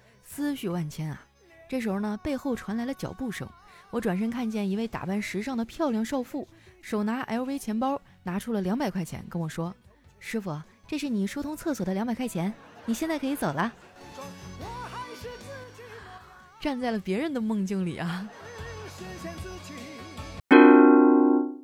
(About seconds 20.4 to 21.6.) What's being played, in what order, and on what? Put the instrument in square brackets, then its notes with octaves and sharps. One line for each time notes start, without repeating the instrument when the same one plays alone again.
[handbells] C4 D4 F4 F#4 A#4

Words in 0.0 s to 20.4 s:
思绪万千啊。这时候呢，背后传来了脚步声。我转身看见一位打扮时尚的漂亮少妇，手拿 LV 钱包，拿出了两百块钱，跟我说：“师傅，这是你疏通厕所的两百块钱，你现在可以走了。”站在了别人的梦境里啊。